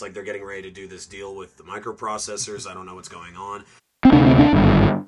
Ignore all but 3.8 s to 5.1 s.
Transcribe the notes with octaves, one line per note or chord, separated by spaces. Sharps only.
C4
D2 C3 D4
C4
D4
G#1 G2 D3